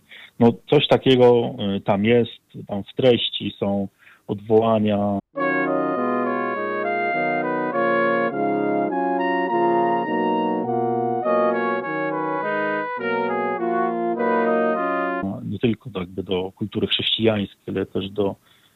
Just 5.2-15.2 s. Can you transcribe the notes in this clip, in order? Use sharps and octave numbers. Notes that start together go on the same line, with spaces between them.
D#3 F#3 C#4 F4 C#5
D#5
B2 G#3 B3 F4
C#5
A#2 G#3 D#4
F5
D#3 F#3 B3 D#4
B4
C#3 F3 A#3 F4 C#5
C#3 F3 G#3 D#4 F5
F#3 C#4 F4 G#5
A#5
C#3 F3 A#3 F4 A#5
B2 F#3 A#3 D#4
B2 A#3 F4 F#5
B2 F#3 A#3 C#4 F4 D#5
C#5
D#3 F#3 C#4 C#5
B4
D#3 G#3 D#4
B2 F#3 A#3 A#4
G#4
F3 A#3 F4 F#4
A#2 F#3 A#3 D#4 B4
D#5
F#3 C#4 F4